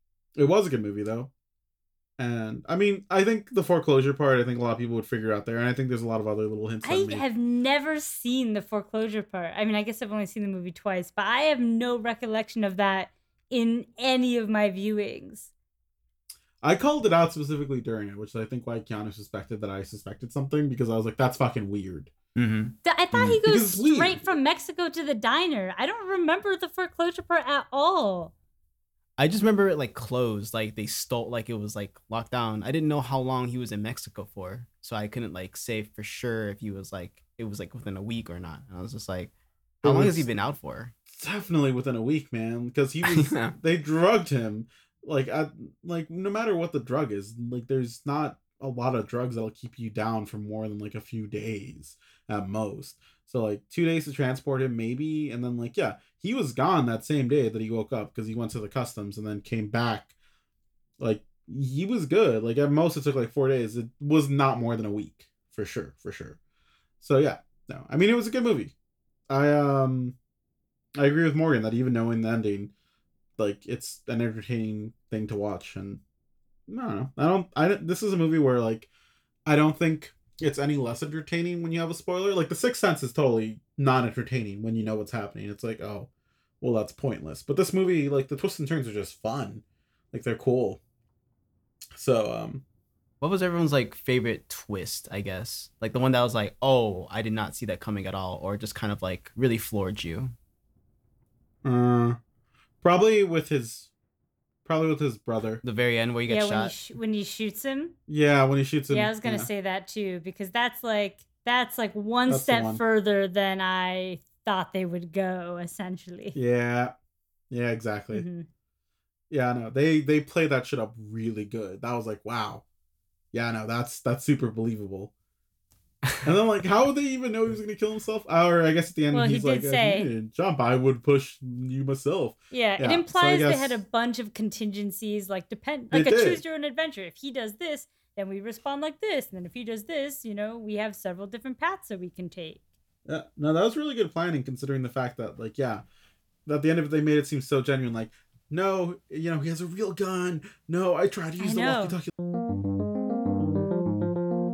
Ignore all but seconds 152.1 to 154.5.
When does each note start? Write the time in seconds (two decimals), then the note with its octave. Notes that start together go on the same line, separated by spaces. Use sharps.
152.19 F3
152.34 A#3
152.49 G2
152.64 G2
152.80 G#3
152.95 C4
153.10 A#3
153.25 G2
153.40 D#3
153.55 G3
153.71 F3
153.86 G#2
154.01 F3
154.16 F3
154.31 A#3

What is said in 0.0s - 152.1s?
it was a good movie though. And I mean, I think the foreclosure part, I think a lot of people would figure out there, and I think there's a lot of other little hints. I have never seen the foreclosure part. I mean, I guess I've only seen the movie twice, but I have no recollection of that in any of my viewings. I called it out specifically during it, which I think why Keanu suspected that I suspected something because I was like, that's fucking weird. Mm-hmm. I thought he Mm. Because goes it's weird. straight from Mexico to the diner. I don't remember the foreclosure part at all. I just remember it like closed, like they stole, like it was like locked down. I didn't know how long he was in Mexico for, so I couldn't like say for sure if he was like it was like within a week or not. And I was just like, how long has he been out for? Definitely within a week, man, because he was they drugged him like at like no matter what the drug is, like there's not a lot of drugs that'll keep you down for more than like a few days at most. So like two days to transport him maybe, and then like yeah, he was gone that same day that he woke up because he went to the customs and then came back. Like he was good. Like at most it took like four days. It was not more than a week for sure, for sure. So yeah, no, I mean it was a good movie. I um I agree with Morgan that even knowing the ending, like it's an entertaining thing to watch, and I don't know. I don't. I don't- this is a movie where like I don't think it's any less entertaining when you have a spoiler. Like The Sixth Sense is totally not entertaining when you know what's happening. It's like oh, well that's pointless. But this movie, like the twists and turns are just fun. Like they're cool. So um What was everyone's like favorite twist? I guess like the one that was like, oh, I did not see that coming at all, or just kind of like really floored you. uh probably with his probably with his brother. The very end where you get yeah, when he, shot. sh- when he shoots him. Yeah, when he shoots him. yeah, I was gonna yeah. say that too because that's like that's like one That's step one. further than I thought they would go. Essentially. Yeah. Yeah, exactly. Mhm. Yeah, no, they they play that shit up really good. That was like, wow. Yeah, no, that's that's super believable. And then like, how would they even know he was gonna kill himself? Or I guess at the end Well, he he's did like, uh, say- you didn't jump, I would push you myself. Yeah, it Yeah, so implies they had a bunch of contingencies, like depend, like a did. choose your own adventure. If he does this, then we respond like this, and then if he does this, you know, we have several different paths that we can take. Yeah, no, that was really good planning considering the fact that like, yeah, at the end of it they made it seem so genuine. Like, no, you know, he has a real gun. No, I tried to use the walkie-talkie.